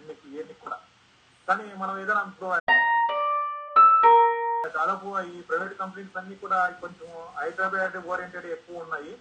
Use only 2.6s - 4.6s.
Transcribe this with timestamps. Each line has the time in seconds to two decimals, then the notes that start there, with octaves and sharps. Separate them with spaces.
2.68 A#5
3.09 D5
3.76 E6
4.03 A#4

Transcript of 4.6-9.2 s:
దాదాపు ఈ ప్రైవేట్ కంపెనీస్ అన్ని కూడా కొంచెం హైదరాబాద్ ఓరియంటెడ్ ఎక్కువ ఉన్నాయి.